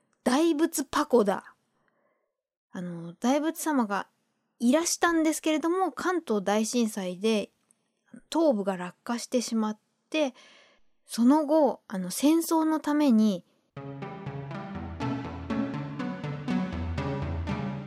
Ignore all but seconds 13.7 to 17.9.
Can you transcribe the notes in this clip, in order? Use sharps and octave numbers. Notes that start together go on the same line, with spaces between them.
C#3
E3 G3
C#3
E3 G3
E2
B2 A3 C#4
E2
B2 A3 C#4
D3
F#3 B3
D3
F#3 B3
E2
C#3 G3 D4
E2
C#3 G3 D4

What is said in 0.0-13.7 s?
大仏パコダ。あの、大仏様がいらしたんですけれども、関東大震災で頭部が落下してしまって、その後、あの、戦争のために、